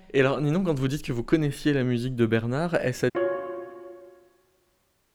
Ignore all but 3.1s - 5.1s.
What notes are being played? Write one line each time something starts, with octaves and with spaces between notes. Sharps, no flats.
F4 F#4 C#5